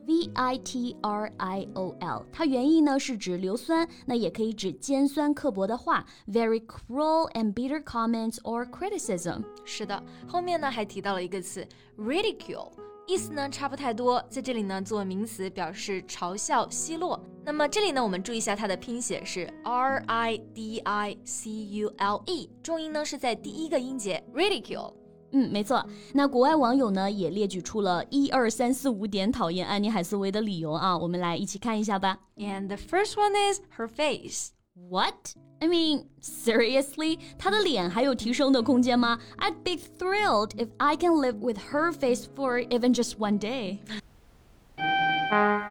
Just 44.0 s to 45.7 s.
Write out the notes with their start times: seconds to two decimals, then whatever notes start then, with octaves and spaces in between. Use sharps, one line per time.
44.80 G5
45.31 G#3